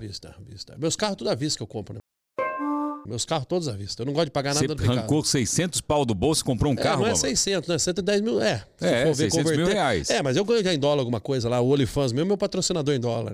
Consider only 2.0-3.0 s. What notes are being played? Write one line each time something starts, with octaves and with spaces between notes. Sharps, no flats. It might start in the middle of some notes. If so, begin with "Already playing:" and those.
C5 D#5
D4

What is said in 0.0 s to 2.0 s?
à vista, à vista. Meus carros tudo à vista que eu compro, né?